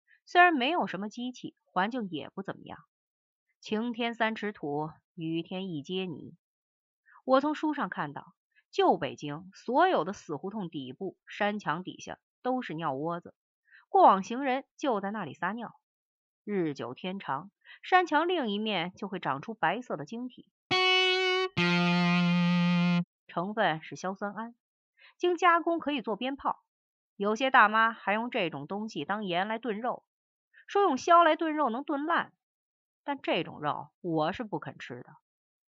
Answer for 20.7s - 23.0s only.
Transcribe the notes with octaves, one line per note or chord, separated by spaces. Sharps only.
F#4
F3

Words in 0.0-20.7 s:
虽然没有什么机器，环境也不怎么样。晴天三尺土，雨天一街泥。我从书上看到，旧北京所有的死胡同底部、山墙底下都是尿窝子，过往行人就在那里撒尿。日久天长，山墙另一面就会长出白色的晶体，